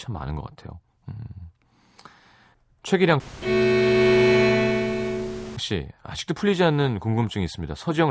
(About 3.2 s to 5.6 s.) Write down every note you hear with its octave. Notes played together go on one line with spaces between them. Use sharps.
B2 A3 F#4